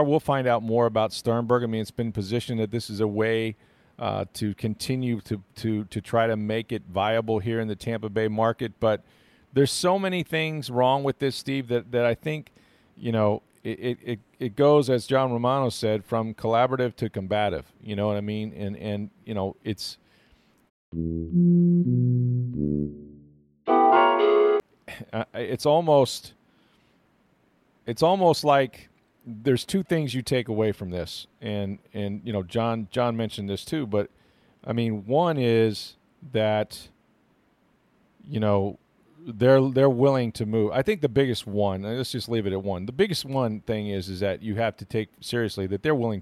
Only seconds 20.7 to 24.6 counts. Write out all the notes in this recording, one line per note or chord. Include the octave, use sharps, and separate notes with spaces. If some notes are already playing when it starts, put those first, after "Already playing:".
E2
F3
B2
D2
A3 B3 E4 G4
F4 B4 C#5 A#5
G#4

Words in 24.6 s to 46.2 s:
it's almost, it's almost like there's two things you take away from this. And, and, you know, John, John mentioned this too, but I mean, one is that, you know, they're they're willing to move. I think the biggest one. Let's just leave it at one. The biggest one thing is is that you have to take seriously that they're willing